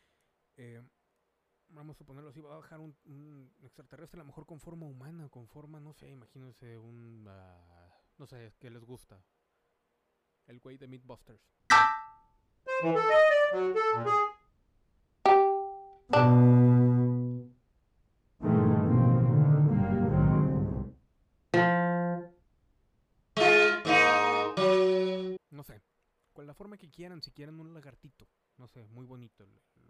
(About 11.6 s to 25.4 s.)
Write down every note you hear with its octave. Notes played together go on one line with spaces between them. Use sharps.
A5 D6 E6 G6 A#6 B6
C5
E3
A4
D#5
D5
F#3
A4
A#2
G#4
G4
B2 D4
G2 A#2 D#3 E3 G#3 A3
A1 B2 D#3 F3 A#3 C4
D3 D#3
F#1 G2 A#2 G3 A#3
B1 A2 D#3 F#3 G#3 C4
G1 C2 G#2
F3
G#3 F4
G#2 A#3 D#4
F#3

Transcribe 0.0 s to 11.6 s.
Eh, vamos a ponerlo así, va a bajar un, extraterrestre a lo mejor con forma humana, con forma, no sé, imagínense un, uh, no sé, que les gusta. El güey de Meatbusters,